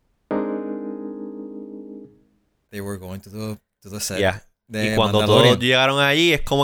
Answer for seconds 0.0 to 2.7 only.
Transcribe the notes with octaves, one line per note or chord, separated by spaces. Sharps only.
G#3 C4 D4 D#4 G#4 A#4